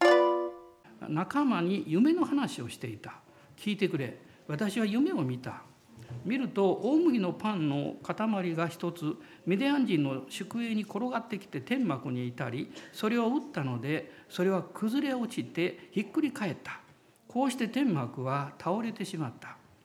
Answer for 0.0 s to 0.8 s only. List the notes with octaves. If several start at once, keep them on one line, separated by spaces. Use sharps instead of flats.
B3 F4 B4 D5